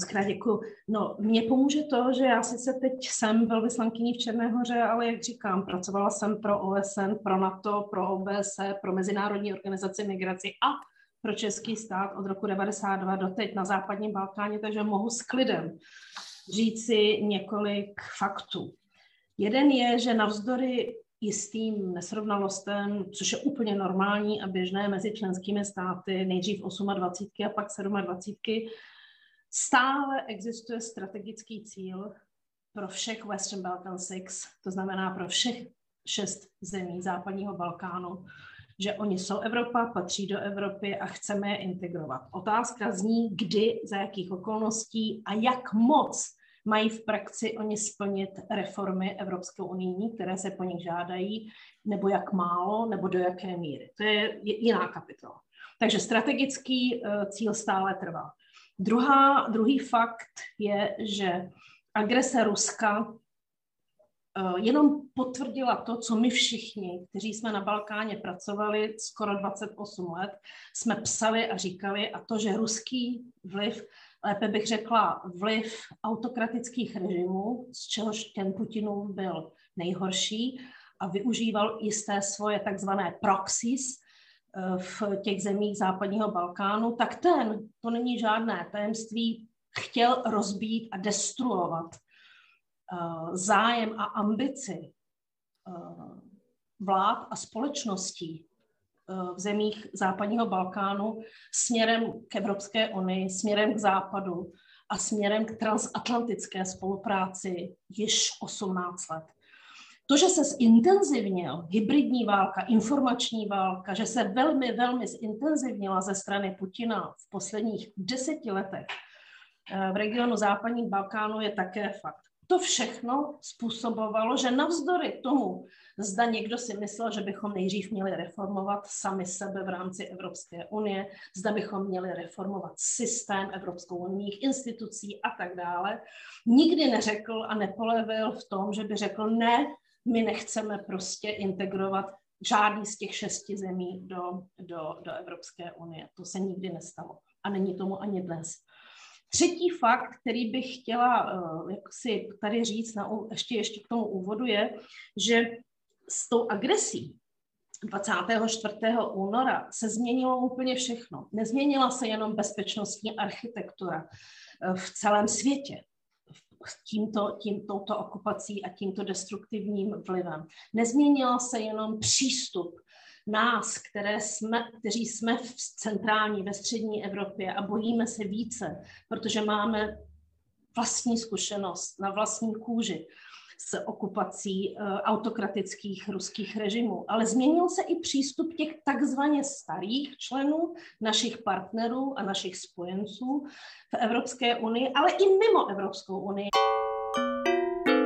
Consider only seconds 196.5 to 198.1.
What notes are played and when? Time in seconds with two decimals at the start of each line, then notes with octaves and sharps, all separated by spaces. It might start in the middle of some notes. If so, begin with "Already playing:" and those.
196.53 A4 C#5 G5 B5 C#6
197.14 B3 C#5 D6
197.46 F4 F#4 F5
197.86 C4 D#4 A4 B4 C5